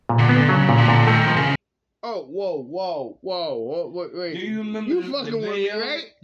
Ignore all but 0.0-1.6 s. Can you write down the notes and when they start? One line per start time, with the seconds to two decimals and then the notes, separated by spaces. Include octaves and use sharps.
0.09 A#2
0.19 D3
0.29 B3
0.48 C#3 F#3
0.69 A#2
0.78 D3
0.88 A#2
1.07 D#3 A3
1.27 F3
1.36 C#3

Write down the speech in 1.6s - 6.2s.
Oh, whoa, whoa, whoa! whoa wait, wait. Do you remember You the- fucking the with me, video right?